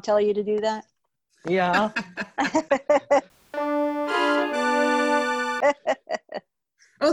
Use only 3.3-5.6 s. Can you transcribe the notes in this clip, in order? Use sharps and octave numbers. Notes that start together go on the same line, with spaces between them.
D4
F4 G#4 B5 C6 F6
B3 A5 D6 F#6